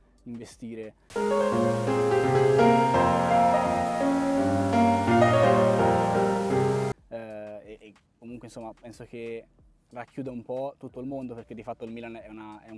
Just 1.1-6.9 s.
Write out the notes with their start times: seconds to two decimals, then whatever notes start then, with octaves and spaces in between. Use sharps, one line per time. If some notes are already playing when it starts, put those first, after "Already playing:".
1.16 G#3 A#4
1.31 C#5
1.40 C5
1.52 A#2
1.63 C5
1.87 C4 G#4
2.11 G4
2.23 C3
2.35 G#4
2.58 A#3 A#4
2.94 F2 C5
3.30 A#3 F5
3.54 D#5
3.65 F2
4.00 C#4
4.37 G2
4.73 A#3
5.07 A#2 F5
5.21 D#5
5.33 C#5
5.43 G3 C5
5.79 F2 A#4
6.14 G3 A#4
6.50 C3 G#4